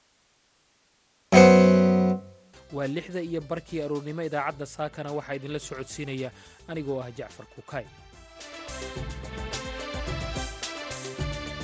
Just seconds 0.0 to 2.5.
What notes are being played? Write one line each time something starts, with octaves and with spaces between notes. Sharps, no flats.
F#2 B3 C5 F#5